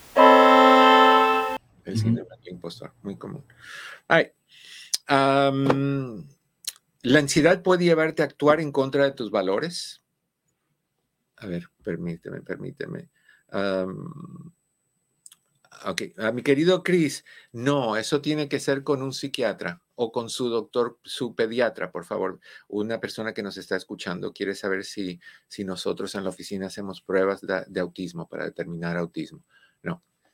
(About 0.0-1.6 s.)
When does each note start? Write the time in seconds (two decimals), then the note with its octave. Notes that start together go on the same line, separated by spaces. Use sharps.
0.17 C4 A4 C#5 D#5 B5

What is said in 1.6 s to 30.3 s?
El síndrome del impostor, muy común. la ansiedad puede llevarte a actuar en contra de tus valores. A ver, permíteme, permíteme. ok, a mi querido Chris, no, eso tiene que ser con un psiquiatra o con su doctor, su pediatra, por favor. Una persona que nos está escuchando quiere saber si, si nosotros en la oficina hacemos pruebas de autismo para determinar autismo. No,